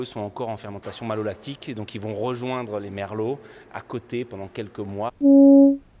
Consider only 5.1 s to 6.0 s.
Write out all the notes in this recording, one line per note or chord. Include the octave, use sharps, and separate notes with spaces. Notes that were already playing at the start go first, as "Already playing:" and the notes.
C#4